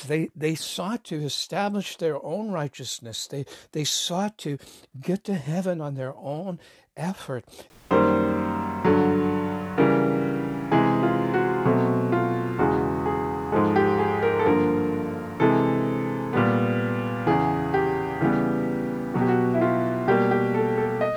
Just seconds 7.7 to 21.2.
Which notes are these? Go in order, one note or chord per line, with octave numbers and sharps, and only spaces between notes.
F#2 D#3 G3 A#3 C5
G2 D3 F#3
C#3 E3 G3 A#4
C3 E3 G#3 G#4
F4
F#4
B2 F#3 A3 C4
F4
E2 C#3 E3 G#3 F#4
G#4
G#2 F3 G#3 A4
G4
G#4
A#4
A4
G2 D3 F3 A#3 A#4
C3 E3 G#3 A4
A#2 G3 B3
E2 C#3 E3 G#4
G4
C#3 E3 G3 B3
B2 F#3 B3 F#4
G4
F#4
E4
F4
B2 G3 A#3 G4
G4
A4
A4
D#5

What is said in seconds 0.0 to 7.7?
They, they sought to establish their own righteousness. They, they sought to get to heaven on their own effort.